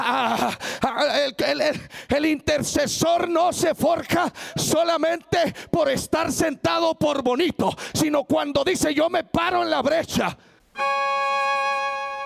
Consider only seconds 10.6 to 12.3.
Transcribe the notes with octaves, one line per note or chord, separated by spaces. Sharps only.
C#5 G#5